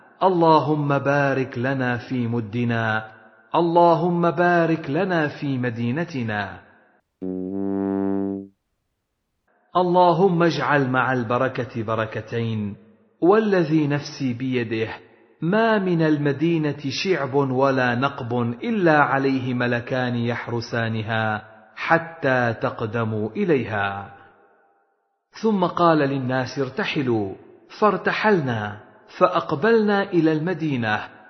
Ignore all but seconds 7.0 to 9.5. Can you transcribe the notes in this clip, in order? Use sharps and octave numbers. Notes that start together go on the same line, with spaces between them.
F#2
G2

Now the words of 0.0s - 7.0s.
اللهم بارك لنا في مدنا. اللهم بارك لنا في مدينتنا.